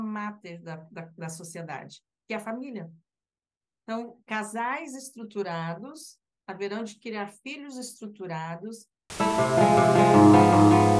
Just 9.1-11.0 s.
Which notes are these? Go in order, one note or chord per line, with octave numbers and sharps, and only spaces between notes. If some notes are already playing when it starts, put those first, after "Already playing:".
A3 E4
C3
F3 G#3
C3
F3 G#3
G#2
F3 B3
G#2
F3 B3